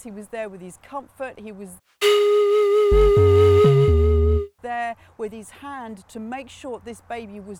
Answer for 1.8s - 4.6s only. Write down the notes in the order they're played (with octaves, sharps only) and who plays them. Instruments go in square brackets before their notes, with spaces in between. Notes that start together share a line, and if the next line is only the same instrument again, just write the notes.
[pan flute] G#4
[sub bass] G1
F#2
C#3
D#2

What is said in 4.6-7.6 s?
there with his hand to make sure this baby was